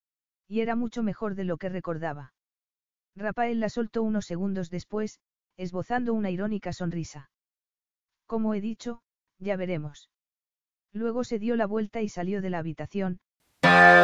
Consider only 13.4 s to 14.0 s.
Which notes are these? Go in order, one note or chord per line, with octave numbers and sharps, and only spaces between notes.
F2 F3